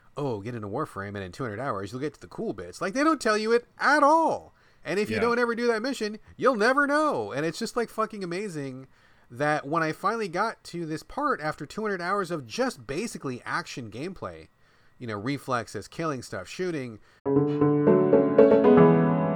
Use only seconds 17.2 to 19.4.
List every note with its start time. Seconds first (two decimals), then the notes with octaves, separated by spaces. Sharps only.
17.26 C#3
17.36 D3
17.61 D3
17.87 F#3 A3
18.13 A3 C#4
18.38 A3 C#4
18.51 A3 C#4
18.64 G#3 B3
18.77 E3 G#3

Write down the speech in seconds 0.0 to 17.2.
oh, get into Warframe, and in 200 hours, you'll get to the cool bits. Like, they don't tell you it at all. And if you don't ever do that mission, you'll never know. And it's just like fucking amazing that when I finally got to this part after 200 hours of just basically action gameplay, you know, reflexes, killing stuff, shooting,